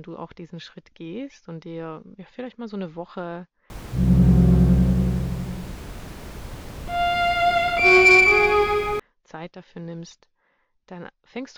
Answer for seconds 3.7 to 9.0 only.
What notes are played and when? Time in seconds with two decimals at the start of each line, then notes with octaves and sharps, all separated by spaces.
3.94 C2 F3 F#3
6.90 F5
7.79 F#4 D7
8.29 G#4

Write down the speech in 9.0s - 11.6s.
Zeit dafür nimmst, dann fängst